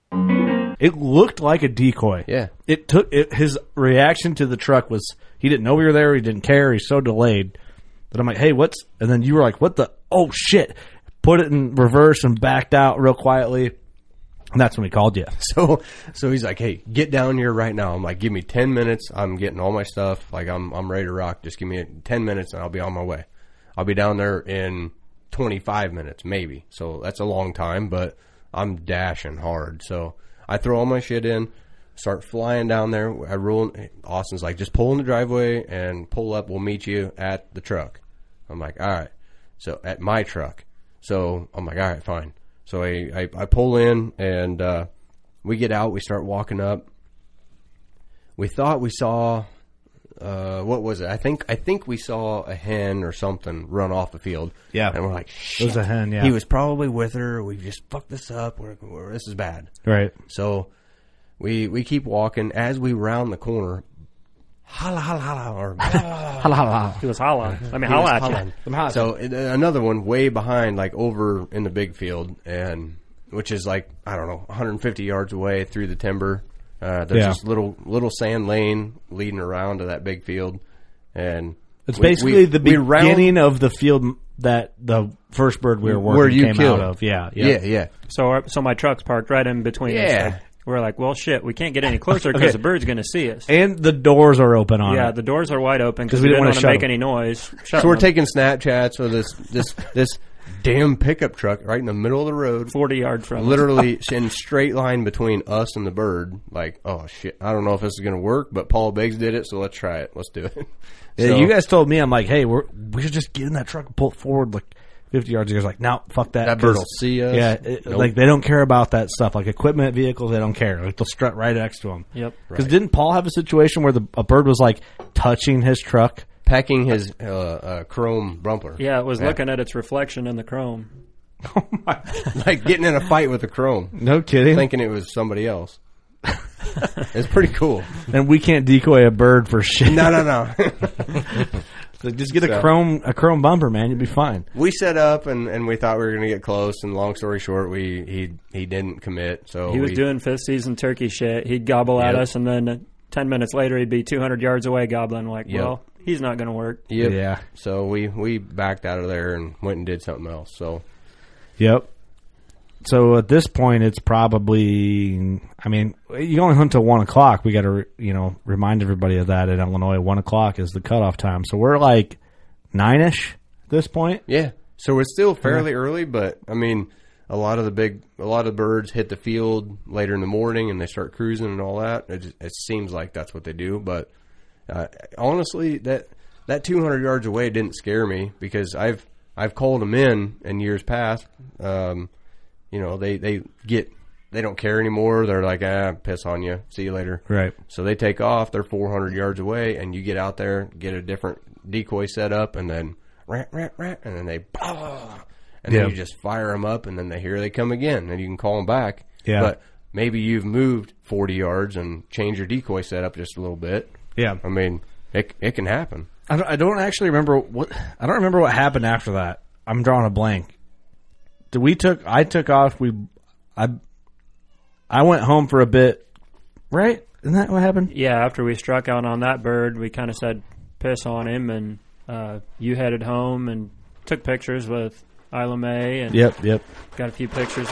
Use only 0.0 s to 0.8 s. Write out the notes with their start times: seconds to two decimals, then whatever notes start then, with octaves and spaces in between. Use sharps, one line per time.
0.12 F#2
0.29 B3 C#4
0.39 E3
0.47 A#3 C4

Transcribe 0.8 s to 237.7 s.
It looked like a decoy. Yeah. It took it, his reaction to the truck was he didn't know we were there. He didn't care. He's so delayed. that I'm like, hey, what's? And then you were like, what the? Oh shit! Put it in reverse and backed out real quietly. And that's when we called you. So so he's like, "Hey, get down here right now." I'm like, "Give me 10 minutes. I'm getting all my stuff. Like I'm I'm ready to rock. Just give me 10 minutes and I'll be on my way. I'll be down there in 25 minutes maybe." So that's a long time, but I'm dashing hard. So I throw all my shit in, start flying down there. I roll Austin's like, "Just pull in the driveway and pull up. We'll meet you at the truck." I'm like, "All right." So at my truck. So I'm like, all right, fine. So I, I, I pull in and uh, we get out. We start walking up. We thought we saw uh, what was it? I think I think we saw a hen or something run off the field. Yeah. and we're like, Shit. it was a hen, yeah. he was probably with her. We just fucked this up. We're, we're, this is bad. Right. So we we keep walking as we round the corner. Holla holla holla or Hala, hala. He was holla. I mean, he holla at you. So uh, another one way behind, like over in the big field, and which is like I don't know, 150 yards away through the timber. Uh, there's Yeah. this little little sand lane leading around to that big field, and It's we- basically we- the we round- beginning of the field that the first bird we were working where you came killed. out of. Yeah. yeah, yeah. So, our, so my truck's parked right in between us. Yeah. So We're like, well, shit, we can't get any closer because Okay. the bird's going to see us. And the doors are open on yeah, it. the doors are wide open because we we didn't didn't wanna want to shut make them. any noise. Shut So we're them. taking Snapchats with this this this damn pickup truck right in the middle of the road, 40 yards from literally in straight line between us and the bird. Like, oh shit, I don't know if this is gonna work, but Paul Biggs did it, so let's try it. Let's do it. Yeah, So- you guys told me, I'm like, hey, we're, we should just get in that truck and pull it forward like 50 yards. You guys are like, no, fuck that. That bird 'cause- will see us. Yeah, it- Nope. like they don't care about that stuff. Like equipment, vehicles, they don't care. Like they'll strut right next to them. Yep. Because didn't Paul have a situation where the a bird was like touching his truck? Pecking his uh, uh, chrome bumper. Yeah, it was looking at its reflection in the chrome. like getting in a fight with the chrome, No kidding. thinking it was somebody else. it's pretty cool. and we can't decoy a bird for shit. No, no, no. Like, just get a So- chrome a chrome bumper, man. You'll be fine. we set up and, and we thought we were going to get close. And long story short, we he he didn't commit. So He was we, doing fifth season turkey shit. He'd gobble at Yep. us, and then uh, 10 minutes later, he'd be 200 yards away gobbling. Like, Yep. well, he's not going to work. Yep. Yeah. So we we backed out of there and went and did something else. So Yep. So at this point, it's probably. I mean, you only hunt till one o'clock. We got to, you know, remind everybody of that in Illinois. One o'clock is the cutoff time. So we're like nine ish at this point. yeah. So it's still fairly early, but I mean, a lot of the big, a lot of birds hit the field later in the morning and they start cruising and all that. It, just, it seems like that's what they do, but uh, honestly, that that 200 yards away didn't scare me because I've I've called them in in years past. Um, you know, they they get they don't care anymore. They're like, ah, piss on you. See you later. Right. So they take off. They're 400 yards away, and you get out there, get a different decoy set up, and then rat, rat, rat, and then they, and Yeah. then you just fire them up, and then they hear they come again, and you can call them back. Yeah. But maybe you've moved 40 yards and changed your decoy setup just a little bit. Yeah. I mean, it it can happen. I don't, I don't actually remember what. I don't remember what happened after that. I'm drawing a blank. Did we took? I took off. We, I, I went home for a bit. Right? Isn't that what happened? Yeah, after we struck out on that bird, we kind of said piss on him, and uh, you headed home and took pictures with Isla May and Yep. Yep. got a few pictures